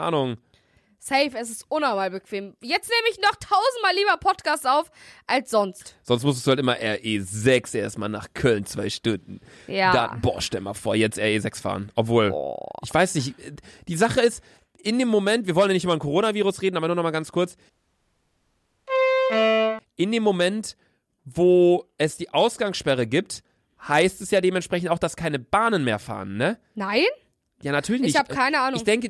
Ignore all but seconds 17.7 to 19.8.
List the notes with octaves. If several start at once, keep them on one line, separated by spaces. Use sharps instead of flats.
C5
A3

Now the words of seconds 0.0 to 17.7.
Ahnung. safe, es ist unnormal bequem. Jetzt nehme ich noch tausendmal lieber Podcast auf als sonst. Sonst musstest du halt immer RE6 erstmal nach Köln, zwei Stunden. Ja. Da, boah, stell mal vor, jetzt RE6 fahren. Obwohl, Boah. ich weiß nicht, die Sache ist, in dem Moment, wir wollen ja nicht über ein Coronavirus reden, aber nur noch mal ganz kurz,